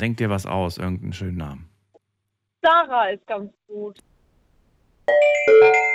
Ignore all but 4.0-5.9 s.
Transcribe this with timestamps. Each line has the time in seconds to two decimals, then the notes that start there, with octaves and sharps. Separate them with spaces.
5.08 D5
5.22 D7
5.35 C7
5.48 A4
5.62 F#5
5.74 C7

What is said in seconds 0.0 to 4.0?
Denk dir was aus, irgendeinen schönen Namen. Sarah ist ganz gut.